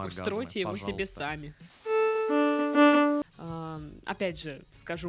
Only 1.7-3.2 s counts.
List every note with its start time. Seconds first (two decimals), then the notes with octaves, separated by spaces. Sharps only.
1.86 A4
2.30 D4
2.75 D4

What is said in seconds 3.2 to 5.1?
А, опять же, скажу,